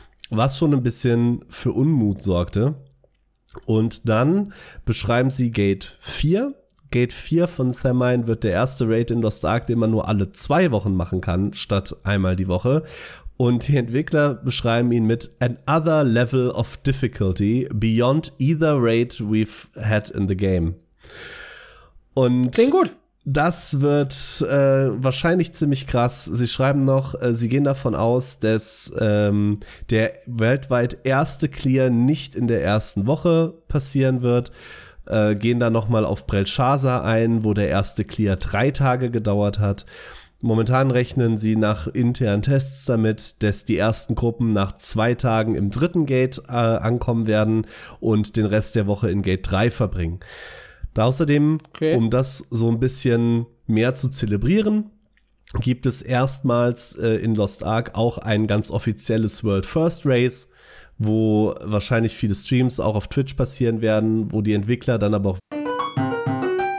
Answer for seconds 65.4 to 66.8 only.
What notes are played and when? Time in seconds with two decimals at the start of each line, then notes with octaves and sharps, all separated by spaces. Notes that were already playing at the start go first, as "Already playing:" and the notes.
65.52 D4
65.65 B4
65.79 C#6
65.97 C3
66.11 A#4
66.26 C3
66.42 F#4
66.59 G5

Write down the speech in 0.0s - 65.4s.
was schon ein bisschen für Unmut sorgte. Und dann beschreiben sie Gate 4. Gate 4 von Thermine wird der erste Raid in Lost Ark, den man nur alle zwei Wochen machen kann, statt einmal die Woche. Und die Entwickler beschreiben ihn mit another level of difficulty beyond either raid we've had in the game. Und Klingt gut. Das wird äh, wahrscheinlich ziemlich krass. Sie schreiben noch, äh, sie gehen davon aus, dass ähm, der weltweit erste Clear nicht in der ersten Woche passieren wird. Äh, gehen dann nochmal auf Belshazzar ein, wo der erste Clear drei Tage gedauert hat. Momentan rechnen sie nach internen Tests damit, dass die ersten Gruppen nach zwei Tagen im dritten Gate äh, ankommen werden und den Rest der Woche in Gate 3 verbringen. Da außerdem, okay. um das so ein bisschen mehr zu zelebrieren, gibt es erstmals äh, in Lost Ark auch ein ganz offizielles World First Race, wo wahrscheinlich viele Streams auch auf Twitch passieren werden, wo die Entwickler dann aber auch